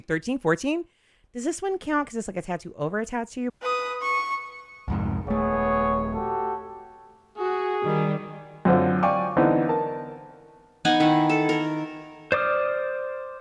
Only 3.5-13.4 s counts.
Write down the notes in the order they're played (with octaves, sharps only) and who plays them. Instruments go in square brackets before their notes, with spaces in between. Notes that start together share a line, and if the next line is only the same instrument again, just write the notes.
[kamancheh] B4 D#6
C#6
[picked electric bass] C2 F2 G#2
[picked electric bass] D#1 A3 [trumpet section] B3 G#4 C#5
[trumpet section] F#4 G4 A4
[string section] F#4 [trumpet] G#4
[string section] D#3 G3
[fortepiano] F#2 D3 C4 F4
D5 F5 G5 G#5 C#6 D6
D3 E3 B3 C4 D#4
A#4 A5
[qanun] B3 D#4 F#5 G#5
D#3 E4 F#5
A4
A#4
[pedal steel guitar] C5 D5 D6 D#6 F6